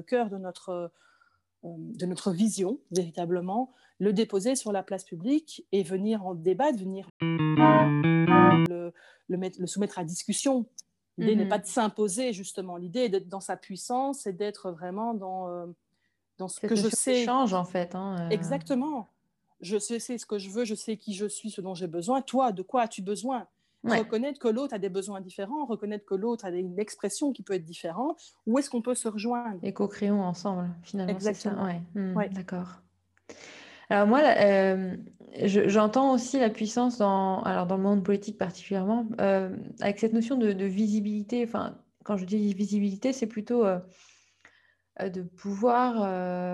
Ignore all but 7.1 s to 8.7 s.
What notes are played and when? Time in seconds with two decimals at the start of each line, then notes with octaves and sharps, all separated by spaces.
7.22 E3
7.39 D#3
7.57 D3 G#3 B3 D#4
7.80 D3
8.04 E3
8.27 A#2 F3 G3 B3 D#4
8.51 E3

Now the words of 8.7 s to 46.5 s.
le, le, mettre, le soumettre à discussion. L'idée n'est mhm. pas de s'imposer, justement. L'idée est d'être dans sa puissance et d'être vraiment dans, euh, dans ce que je sais. change, en fait. Hein, Exactement. Je sais, sais ce que je veux, je sais qui je suis, ce dont j'ai besoin. Toi, de quoi as-tu besoin? Reconnaître que l'autre a des besoins différents, reconnaître que l'autre a une expression qui peut être différente. Où est-ce qu'on peut se rejoindre? Et co-créons ensemble, finalement. Exactement. Ça. Hmm, ouais. D'accord. Alors moi, euh, j'entends aussi la puissance dans, alors dans le monde politique particulièrement, euh, avec cette notion de, visibilité. Enfin, quand je dis visibilité, c'est plutôt euh, de pouvoir